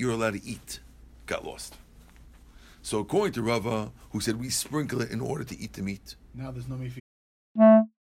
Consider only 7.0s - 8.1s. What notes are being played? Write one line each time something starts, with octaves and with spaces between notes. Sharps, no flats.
A3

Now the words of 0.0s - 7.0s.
you're allowed to eat got lost. So according to Rava, who said we sprinkle it in order to eat the meat, Now there's no meat for